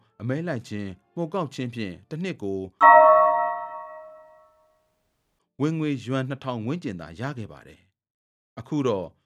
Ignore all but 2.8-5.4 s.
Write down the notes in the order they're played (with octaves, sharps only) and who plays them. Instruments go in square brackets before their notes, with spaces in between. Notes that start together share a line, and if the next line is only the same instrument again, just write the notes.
[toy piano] D#5 F5 A#5 C#6 E6